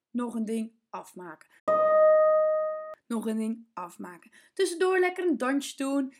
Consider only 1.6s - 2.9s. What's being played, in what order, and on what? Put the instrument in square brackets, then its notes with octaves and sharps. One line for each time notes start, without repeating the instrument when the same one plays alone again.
[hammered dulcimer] D#5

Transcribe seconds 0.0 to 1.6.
Nog een ding afmaken.